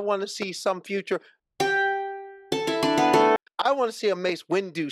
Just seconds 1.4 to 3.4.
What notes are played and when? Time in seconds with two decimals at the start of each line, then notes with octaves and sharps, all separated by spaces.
1.60 G4 G5
2.52 A4 A5
2.67 E4 E5
2.83 D4 D5
2.98 B3 B4
3.13 A3 A4